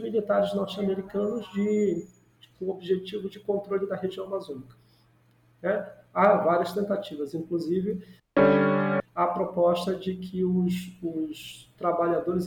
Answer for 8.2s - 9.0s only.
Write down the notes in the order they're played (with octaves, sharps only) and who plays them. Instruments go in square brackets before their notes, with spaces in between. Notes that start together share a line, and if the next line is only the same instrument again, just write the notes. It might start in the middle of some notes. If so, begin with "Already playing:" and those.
[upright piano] D3 G3 C#4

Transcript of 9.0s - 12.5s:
a proposta de que os, os trabalhadores